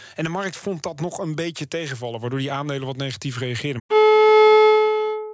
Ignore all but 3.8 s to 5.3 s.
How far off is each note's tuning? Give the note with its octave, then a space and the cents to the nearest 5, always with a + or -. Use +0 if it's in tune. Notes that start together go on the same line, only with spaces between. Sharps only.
A4 -40